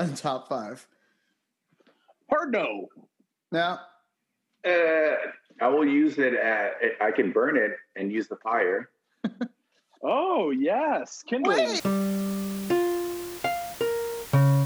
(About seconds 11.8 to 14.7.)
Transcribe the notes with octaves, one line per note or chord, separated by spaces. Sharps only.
G3
F4
F5
A#4
C#3